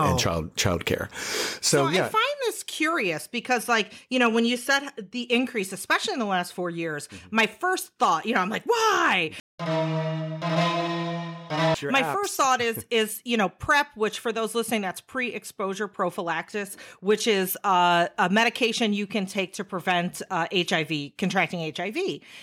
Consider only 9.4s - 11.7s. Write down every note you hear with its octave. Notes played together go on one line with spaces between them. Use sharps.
E3
D#3
E3
D#3
E3
D3
D#3